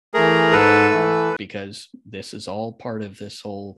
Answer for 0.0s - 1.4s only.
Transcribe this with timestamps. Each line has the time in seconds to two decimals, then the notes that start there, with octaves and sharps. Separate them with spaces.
0.14 E3 A3 G#4 A#4
0.52 G#2 A4 B4
0.91 E3 A3